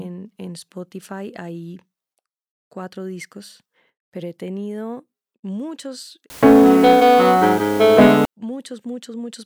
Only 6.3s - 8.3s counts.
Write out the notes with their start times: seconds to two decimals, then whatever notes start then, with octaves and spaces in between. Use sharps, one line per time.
6.43 A3 B3 C#4
6.63 F#3
6.81 B3
7.01 B3
7.20 F#3
7.40 G#2
7.60 G#2
7.79 A3
7.97 D3 G#3 B3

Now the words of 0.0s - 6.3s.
en, en Spotify. Hay cuatro discos, pero he tenido muchos,